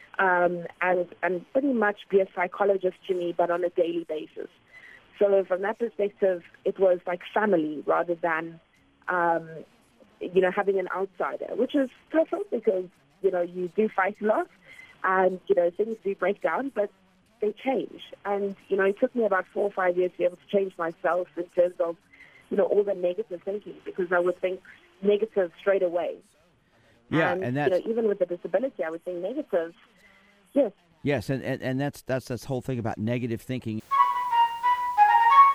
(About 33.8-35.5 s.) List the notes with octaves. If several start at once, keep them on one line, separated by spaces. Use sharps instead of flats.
C#6
B5
B5
A#5
B5
G#5
A#5
A#5
C#6